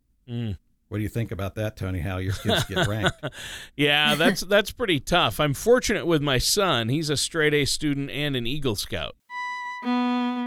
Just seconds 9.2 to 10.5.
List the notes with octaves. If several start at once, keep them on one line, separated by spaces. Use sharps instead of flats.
B5
B3